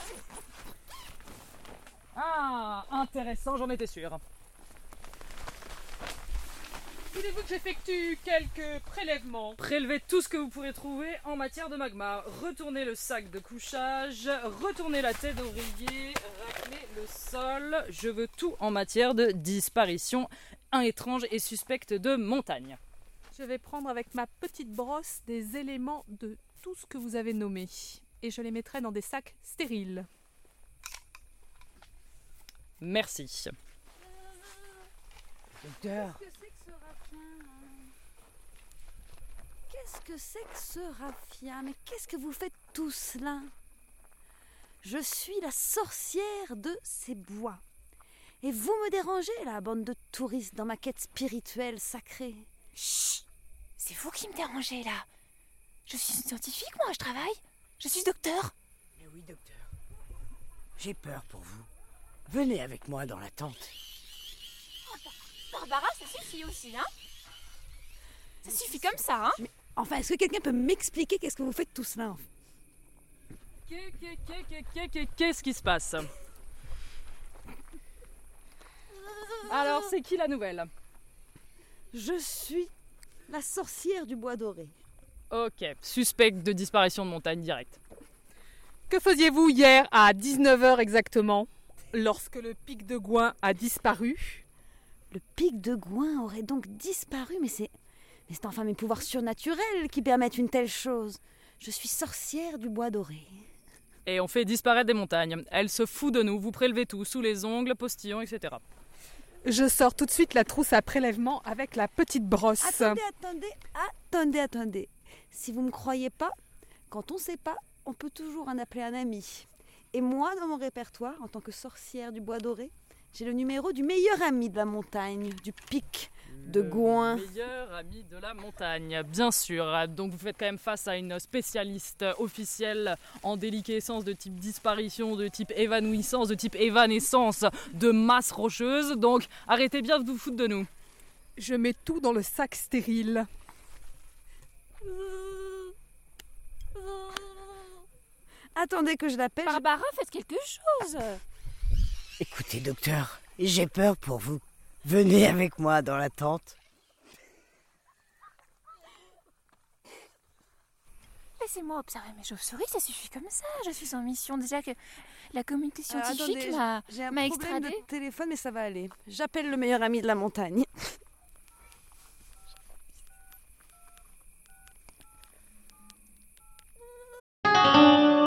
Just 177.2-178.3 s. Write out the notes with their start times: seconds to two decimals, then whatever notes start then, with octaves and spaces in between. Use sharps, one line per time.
177.45 G#4
177.54 F#4
177.64 C#4
177.74 D4